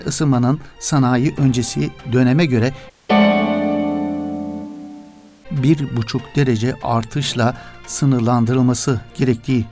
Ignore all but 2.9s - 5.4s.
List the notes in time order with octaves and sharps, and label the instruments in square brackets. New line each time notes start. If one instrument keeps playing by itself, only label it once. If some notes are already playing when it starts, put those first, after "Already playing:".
[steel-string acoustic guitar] F2 G#3 A3 D4 D5 F#5